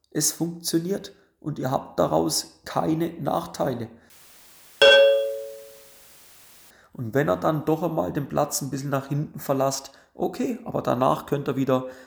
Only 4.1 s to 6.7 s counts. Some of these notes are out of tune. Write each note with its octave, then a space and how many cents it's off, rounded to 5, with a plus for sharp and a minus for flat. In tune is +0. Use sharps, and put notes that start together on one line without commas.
A4 +0 C#5 +0